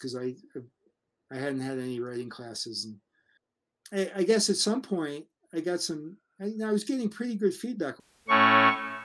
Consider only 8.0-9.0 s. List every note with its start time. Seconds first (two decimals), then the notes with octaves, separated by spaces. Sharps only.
8.28 A2 A3 C#4 C#6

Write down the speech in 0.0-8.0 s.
because I I hadn't had any writing classes, and I, I, guess at some point I got some. I, I was getting pretty good feedback